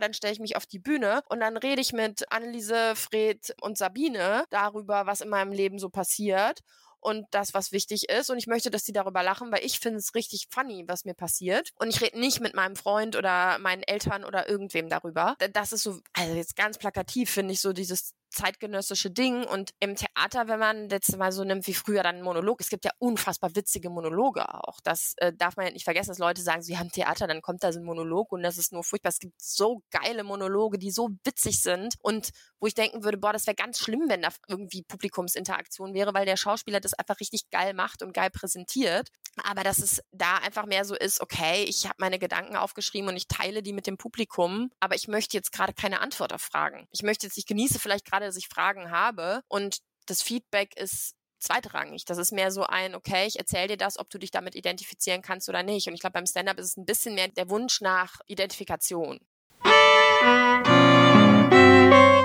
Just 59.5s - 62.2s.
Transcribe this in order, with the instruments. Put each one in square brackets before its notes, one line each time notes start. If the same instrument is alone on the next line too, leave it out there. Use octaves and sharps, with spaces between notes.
[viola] A4 D5 [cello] B4
[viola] B3
[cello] B2 C#4 [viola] F3 D5
[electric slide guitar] G#2
[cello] G2 C4 [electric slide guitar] F#4 [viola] E5
[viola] C5 [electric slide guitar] C#5